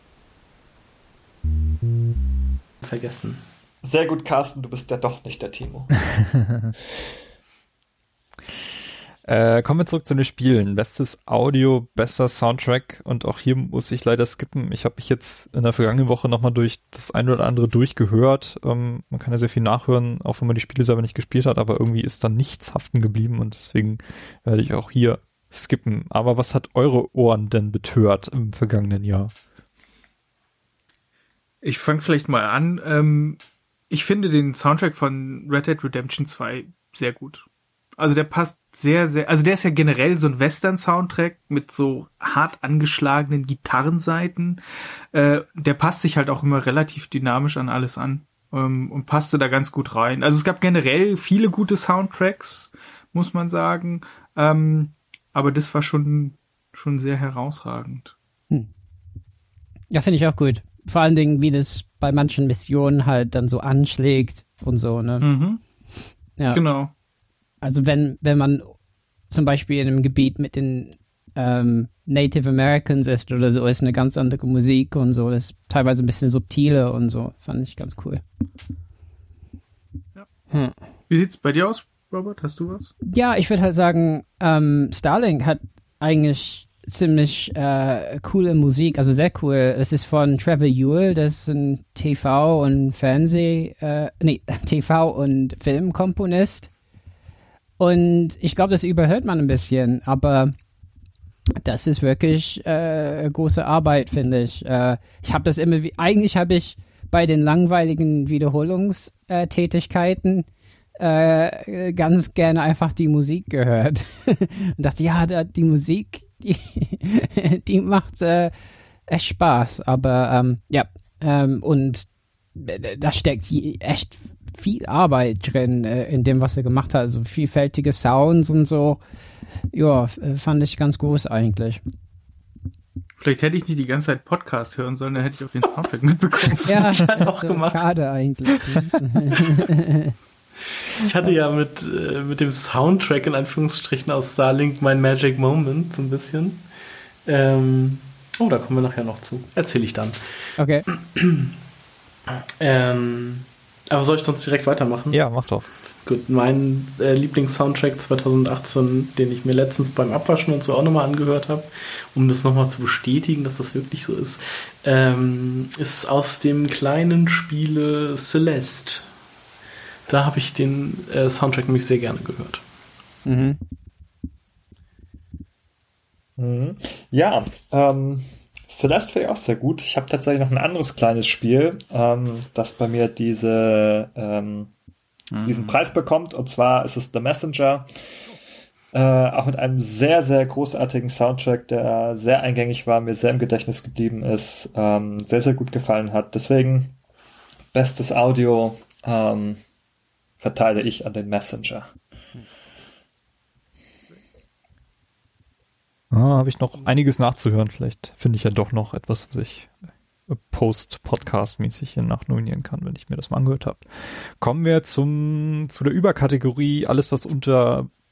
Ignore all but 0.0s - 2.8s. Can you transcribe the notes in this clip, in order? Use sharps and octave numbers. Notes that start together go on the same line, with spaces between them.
D#2
A#2
C2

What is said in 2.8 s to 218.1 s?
vergessen. Sehr gut, Carsten, du bist ja doch nicht der Timo. Äh, kommen wir zurück zu den Spielen. Bestes Audio, bester Soundtrack und auch hier muss ich leider skippen. Ich habe mich jetzt in der vergangenen Woche nochmal durch das eine oder andere durchgehört. Ähm, man kann ja sehr viel nachhören, auch wenn man die Spiele selber nicht gespielt hat, aber irgendwie ist da nichts haften geblieben und deswegen werde ich auch hier skippen. Aber was hat eure Ohren denn betört im vergangenen Jahr? Ich fange vielleicht mal an. Ähm, ich finde den Soundtrack von Red Dead Redemption 2 sehr gut. Also der passt sehr, sehr, also der ist ja generell so ein Western-Soundtrack mit so hart angeschlagenen Gitarrenseiten. Äh, der passt sich halt auch immer relativ dynamisch an alles an ähm, und passte da ganz gut rein. Also es gab generell viele gute Soundtracks, muss man sagen. Ähm, aber das war schon, schon sehr herausragend. Hm. Ja, finde ich auch gut. Vor allen Dingen, wie das bei manchen Missionen halt dann so anschlägt und so, ne? Mhm. Ja. Genau. Also wenn, wenn man zum Beispiel in einem Gebiet mit den ähm, Native Americans ist oder so, ist eine ganz andere Musik und so. Das ist teilweise ein bisschen subtiler und so. Fand ich ganz cool. Ja. Hm. Wie sieht's bei dir aus, Robert? Hast du was? Ja, ich würde halt sagen, ähm, Starlink hat eigentlich ziemlich äh, coole Musik, also sehr cool. Das ist von Trevor Ewell, das ist ein TV- und Fernseh, äh, nee, TV- und Filmkomponist. Und ich glaube, das überhört man ein bisschen, aber das ist wirklich äh, große Arbeit, finde ich. Äh, ich habe das immer, wie, eigentlich habe ich bei den langweiligen Wiederholungstätigkeiten äh, ganz gerne einfach die Musik gehört und dachte, ja, da, die Musik, die, die macht äh, echt Spaß. Aber ähm, ja, ähm, und da steckt echt viel Arbeit drin äh, in dem, was er gemacht hat. Also vielfältige Sounds und so. Ja, äh, fand ich ganz groß eigentlich. Vielleicht hätte ich nicht die ganze Zeit Podcast hören sollen, dann hätte ich auf den Soundtrack mitbekommen. ja, das hat auch gemacht. Schade eigentlich. ich hatte ja mit, äh, mit dem Soundtrack in Anführungsstrichen aus Starlink mein Magic Moment so ein bisschen. Ähm, oh, da kommen wir nachher noch zu. Erzähle ich dann. Okay. ähm, aber soll ich sonst direkt weitermachen? Ja, mach doch. Gut, mein äh, Lieblings-Soundtrack 2018, den ich mir letztens beim Abwaschen und so auch nochmal angehört habe, um das nochmal zu bestätigen, dass das wirklich so ist, ähm, ist aus dem kleinen Spiele Celeste. Da habe ich den äh, Soundtrack nämlich sehr gerne gehört. Mhm. Mhm. Ja, ähm, Celeste finde ich auch sehr gut. Ich habe tatsächlich noch ein anderes kleines Spiel, ähm, das bei mir diese, ähm, mhm. diesen Preis bekommt. Und zwar ist es The Messenger. Äh, auch mit einem sehr, sehr großartigen Soundtrack, der sehr eingängig war, mir sehr im Gedächtnis geblieben ist, ähm, sehr, sehr gut gefallen hat. Deswegen bestes Audio ähm, verteile ich an den Messenger. Ah, Habe ich noch einiges nachzuhören. Vielleicht finde ich ja doch noch etwas, was ich äh, Post-Podcast-mäßig hier nachnominieren kann, wenn ich mir das mal angehört habe. Kommen wir zum, zu der Überkategorie, alles was unter